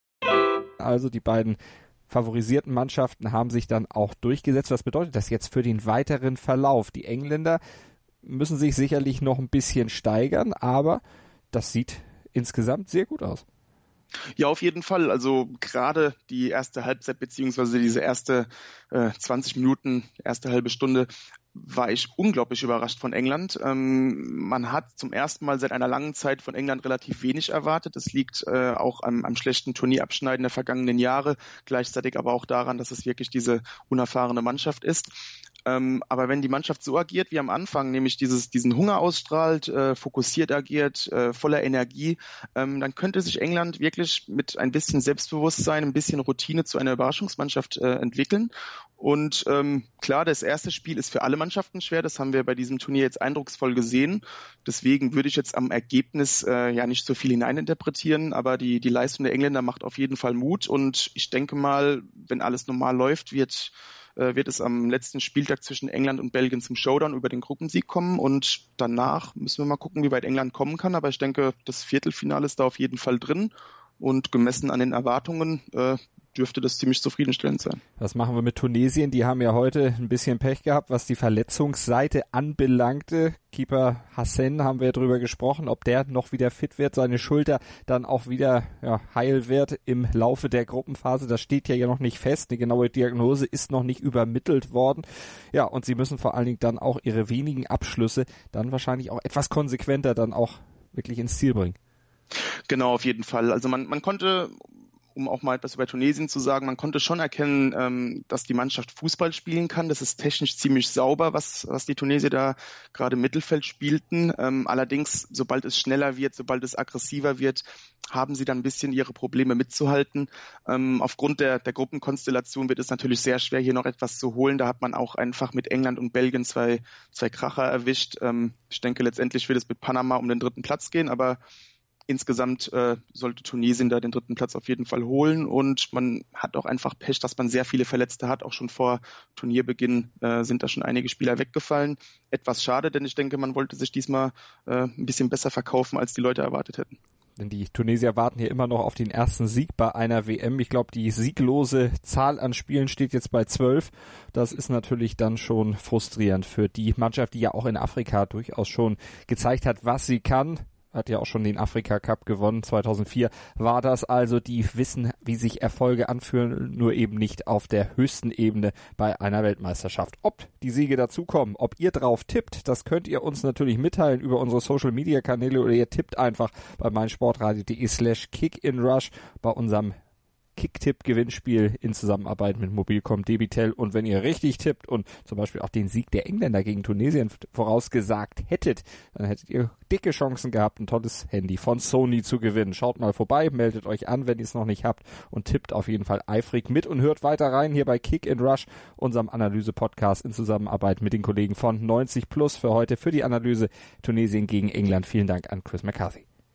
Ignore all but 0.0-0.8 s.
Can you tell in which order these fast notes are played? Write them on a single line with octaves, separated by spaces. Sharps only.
C5 B4 E5 G4 E4